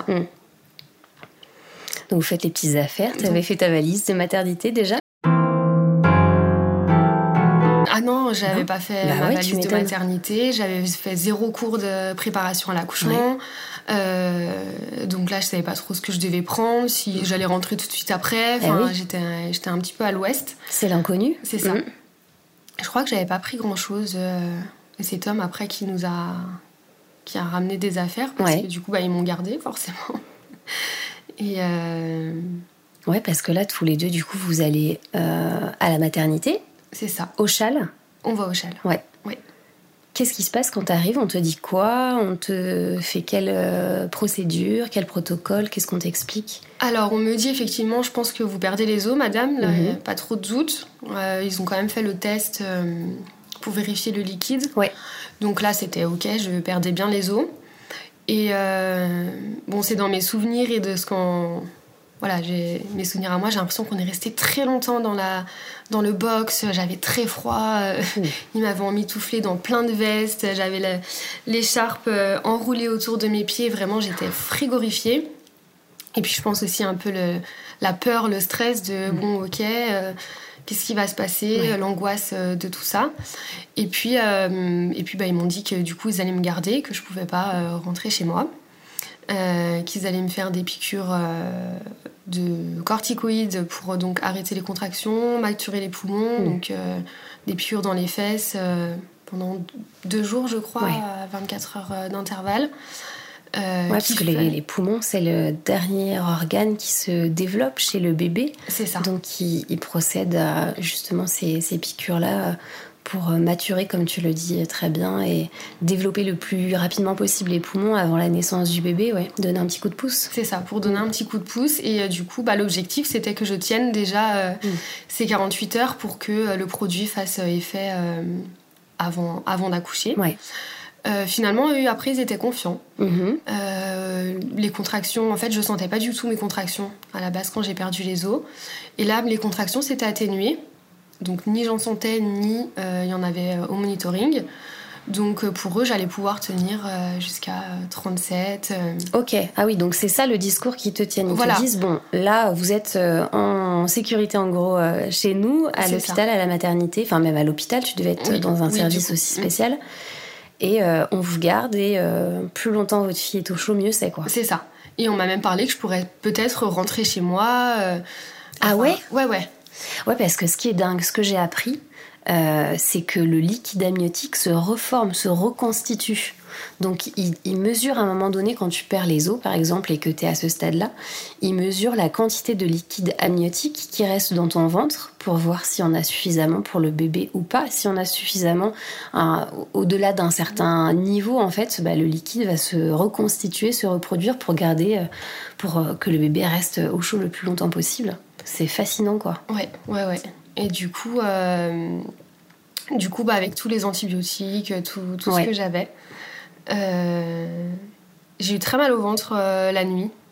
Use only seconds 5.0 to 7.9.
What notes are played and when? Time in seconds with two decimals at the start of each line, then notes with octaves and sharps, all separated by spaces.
5.24 D#3 E3 A#3 C4
6.03 F#1 F#2 G#4 C5 F6 D7
6.87 E3 A#3 E4 G4 A4
7.35 B1 F3 G#3 F#4 C#6
7.60 D#4 A4 B4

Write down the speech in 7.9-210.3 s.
Ah non, j'avais pas fait bah ma valise de maternité. J'avais fait zéro cours de préparation à l'accouchement. Euh, donc là, je savais pas trop ce que je devais prendre, si j'allais rentrer tout de suite après. Eh enfin, j'étais, j'étais un petit peu à l'ouest. C'est l'inconnu. C'est ça. Mm. Je crois que j'avais pas pris grand chose. Euh, et c'est Tom après qui nous a qui a ramené des affaires parce que du coup, bah, ils m'ont gardé forcément. et euh, Ouais, parce que là, tous les deux, du coup, vous allez euh, à la maternité. C'est ça. Au châle On va au châle. Ouais. Qu'est-ce qui se passe quand tu arrives On te dit quoi? On te fait quelle euh, procédure? Quel protocole? Qu'est-ce qu'on t'explique? Alors, on me dit effectivement, je pense que vous perdez les os, madame. Là, mhm. Pas trop de doute. Euh, ils ont quand même fait le test pour vérifier le liquide. Ouais. Donc là, c'était OK, je perdais bien les os. Et bon, c'est dans mes souvenirs et de ce qu'on voilà, j'ai mes souvenirs à moi, j'ai l'impression qu'on est resté très longtemps dans, la, dans le box, j'avais très froid, euh, mmh. ils m'avaient emmitouflé dans plein de vestes, j'avais l'écharpe euh, enroulée autour de mes pieds, vraiment j'étais frigorifiée. Et puis je pense aussi un peu le, la peur, le stress de mmh. bon ok, euh, qu'est-ce qui va se passer, l'angoisse de tout ça. Et puis, et puis bah, ils m'ont dit que du coup ils allaient me garder, que je pouvais pas rentrer chez moi. Qu'ils allaient me faire des piqûres de corticoïdes pour donc arrêter les contractions, maturer les poumons, hmm. donc euh, des piqûres dans les fesses euh, pendant deux jours, je crois, à 24 heures euh, d'intervalle. Euh, parce que les, poumons, c'est le dernier organe qui se développe chez le bébé. C'est ça. Donc, il, procède à justement ces, ces piqûres-là pour euh, maturer, comme tu le dis très bien, et développer le plus rapidement possible les poumons avant la naissance du bébé, ouais, donner un petit coup de pouce. C'est ça, pour donner un petit coup de pouce. Et euh, du coup, bah, l'objectif, c'était que je tienne déjà euh, mm. ces 48 heures pour que le produit fasse effet avant, avant d'accoucher. Ouais. finalement, eux, après, ils étaient confiants. Mm-hmm. les contractions, en fait, je sentais pas du tout mes contractions à la base quand j'ai perdu les os. Et là, les contractions s'étaient atténuées. Donc ni j'en sentais, ni euh, il y en avait euh, au monitoring. Donc euh, pour eux, j'allais pouvoir tenir jusqu'à 37. Ok, ah oui, donc c'est ça le discours qui te tient. Ils te disent, bon, là, vous êtes en sécurité en gros chez nous, à l'hôpital, à la maternité, enfin même à l'hôpital, tu devais être dans un service aussi spécial. Et on vous garde et plus longtemps votre fille est au chaud, mieux c'est quoi. C'est ça. Et on m'a même parlé que je pourrais peut-être rentrer chez moi. ah ouais? Ouais, ouais. Ouais, parce que ce qui est dingue, ce que j'ai appris, euh, c'est que le liquide amniotique se reforme, se reconstitue. Donc il, mesure à un moment donné, quand tu perds les os par exemple et que tu es à ce stade-là, il mesure la quantité de liquide amniotique qui reste dans ton ventre pour voir si on a suffisamment pour le bébé ou pas. Si on a suffisamment, au-delà d'un certain niveau, en fait, bah, le liquide va se reconstituer, se reproduire pour garder, euh, pour euh, que le bébé reste au chaud le plus longtemps possible. C'est fascinant, quoi. Ouais, ouais, ouais. Et du coup, euh, du coup bah, avec tous les antibiotiques, tout, tout ce que j'avais, euh, j'ai eu très mal au ventre euh, la nuit.